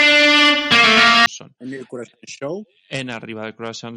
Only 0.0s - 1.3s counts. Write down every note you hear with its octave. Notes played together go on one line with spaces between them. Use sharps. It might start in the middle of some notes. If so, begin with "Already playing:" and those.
Already playing: D4
A#3
A3
A#3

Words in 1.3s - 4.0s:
son, En el Corazón Show, en arriba del Croissant